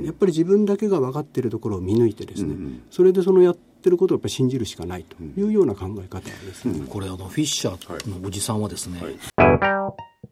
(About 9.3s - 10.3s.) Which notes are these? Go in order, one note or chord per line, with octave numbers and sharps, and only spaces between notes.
G1 E2 B2 E4 G#5
G3 G5 A#5
A#5